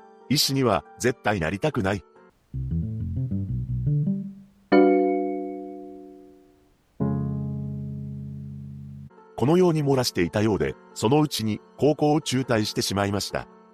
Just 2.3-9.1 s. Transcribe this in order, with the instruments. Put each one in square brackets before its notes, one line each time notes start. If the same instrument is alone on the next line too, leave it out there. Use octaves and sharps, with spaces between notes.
[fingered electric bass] C2
E2
A2
F1
C3
G2
B1
B1
D3
G3
[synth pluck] G3 D4 F#4 B4 F5 C#7
[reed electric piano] F2 C#3 G#3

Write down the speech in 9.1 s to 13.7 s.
このように漏らしていたようで、そのうちに高校を中退してしまいました。